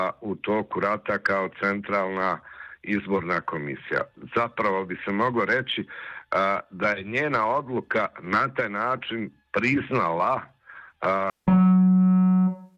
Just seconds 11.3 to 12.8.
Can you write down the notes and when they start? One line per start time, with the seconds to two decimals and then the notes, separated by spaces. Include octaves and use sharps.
11.48 F#3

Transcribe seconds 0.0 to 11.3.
u toku rata kao centralna izborna komisija. Zapravo bi se moglo reći e, da je njena odluka na taj način priznala e,